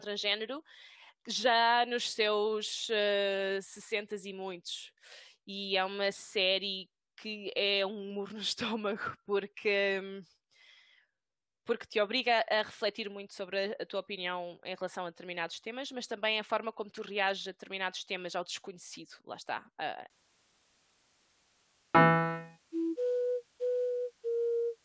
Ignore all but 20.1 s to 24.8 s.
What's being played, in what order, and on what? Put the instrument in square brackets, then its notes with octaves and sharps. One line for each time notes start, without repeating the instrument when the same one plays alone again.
[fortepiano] E3
[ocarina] E4
B4
B4
A#4